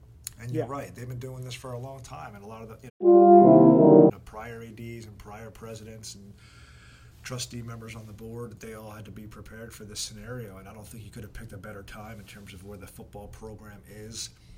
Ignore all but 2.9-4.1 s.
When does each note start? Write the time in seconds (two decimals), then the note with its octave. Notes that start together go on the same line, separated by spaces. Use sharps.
3.02 G3 F4
3.42 D#2 C3 E4
3.77 D3 D#3 F#3 G3 D#4 A#4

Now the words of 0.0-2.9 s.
And you're yeah. right; they've been doing this for a long time, and a lot of the you